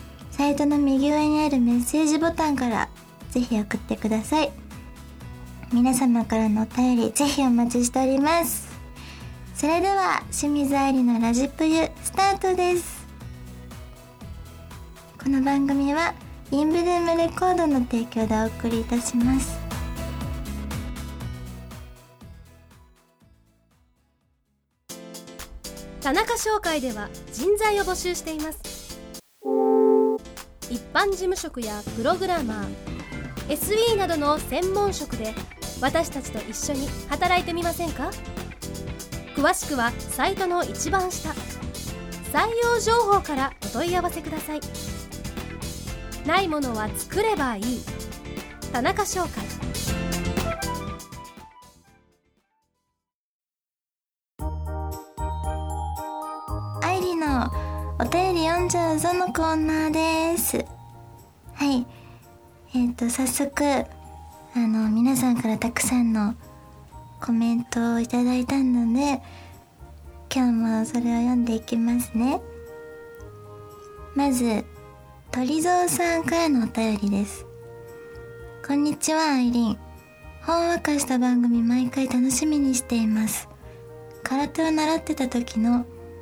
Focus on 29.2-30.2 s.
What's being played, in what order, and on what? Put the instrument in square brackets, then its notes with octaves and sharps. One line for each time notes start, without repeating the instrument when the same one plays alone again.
[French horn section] C4 G4 A4